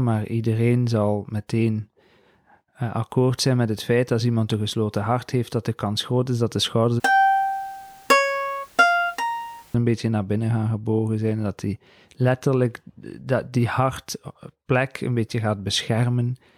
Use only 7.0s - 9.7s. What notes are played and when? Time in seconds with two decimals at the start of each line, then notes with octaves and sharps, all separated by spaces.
7.04 G5
8.10 C#5
8.79 F5
9.18 A#5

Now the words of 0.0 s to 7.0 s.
maar iedereen zal meteen uh, akkoord zijn met het feit dat als iemand een gesloten hart heeft, dat de kans groot is dat de schouders